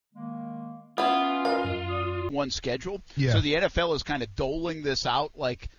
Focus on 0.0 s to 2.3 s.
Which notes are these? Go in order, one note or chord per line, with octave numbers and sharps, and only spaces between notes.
D#3 G#3 A#3
B3 C#4 E4 F4
A#4 B4 D#5 F5
F#2
D5 D#6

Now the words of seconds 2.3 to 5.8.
One schedule. Yeah. So the NFL is kind of doling this out, like